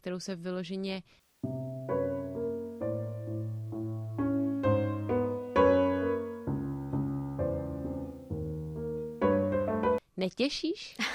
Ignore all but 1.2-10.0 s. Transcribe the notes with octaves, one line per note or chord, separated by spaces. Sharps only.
C3
F#2 B4 C#5
A#3
A2 C5 D5
A2
A2
C#4
G#2 C5
B3
F#2 B4 C#5
A#3
C#2
C#2
E2 C5 D5
C4
D#2
A#3
G2 B4 C#5
C5
A3
B4